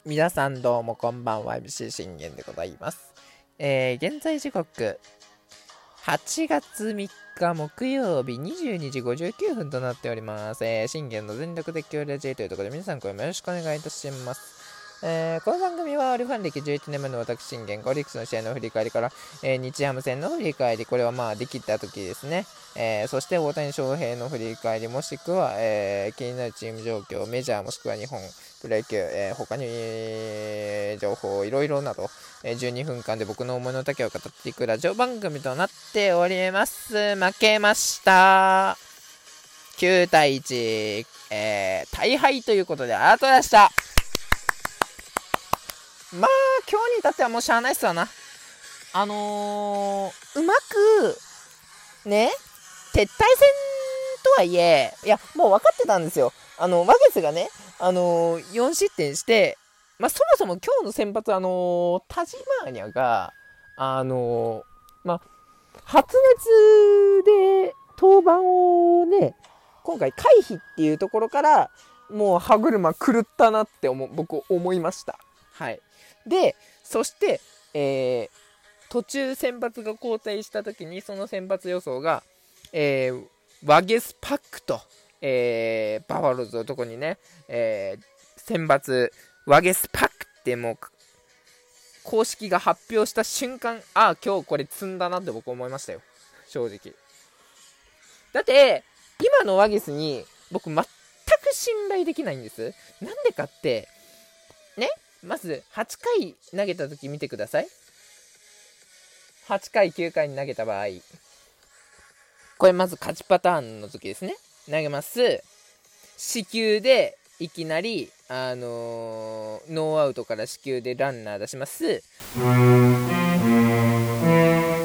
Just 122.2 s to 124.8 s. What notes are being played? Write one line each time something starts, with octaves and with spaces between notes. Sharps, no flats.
B2
F3
A#2
E3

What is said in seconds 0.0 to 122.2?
皆さんどうもこんばんは。MC 信玄でございます。えー、現在時刻、8月3日木曜日22時59分となっております。えー、信玄の全力で協力 J というところで皆さんこれもよろしくお願いいたします。えー、この番組はオリファン歴11年目の私信玄、ゴリックスの試合の振り返りから、えー、日ハム戦の振り返り、これはまあできた時ですね。えー、そして大谷翔平の振り返り、もしくは、えー、気になるチーム状況、メジャーもしくは日本、プロ野球、えー、他に、え、情報、いろいろなど、えー、12分間で僕の思いの丈を語っていくラジオ番組となっております。負けました。9対1、え、大敗ということで、ありがとでした。まあ、今日に至ってはもうしゃあないっすわな。あのー、うまく、ね、撤退戦とはいえ、いや、もう分かってたんですよ。あの、ワゲスがね、あのー、4失点して、まあ、そもそも今日の先発、あのー、タジマーニャが、あのー、まあ、発熱で登板をね、今回回避っていうところから、もう歯車狂ったなって思、僕思いました。はい。で、そして、えー、途中選抜が交代した時に、その選抜予想が、えー、ワゲスパックと、えー、バファローズのとこにね、えー、選抜、ワゲスパックってもう、公式が発表した瞬間、ああ、今日これ積んだなって僕思いましたよ。正直。だって、今のワゲスに僕全く信頼できないんです。なんでかって、まず、8回投げた時見てください。8回、9回に投げた場合。これまず勝ちパターンの時ですね。投げます。死球で、いきなり、あのー、ノーアウトから死球でランナー出します。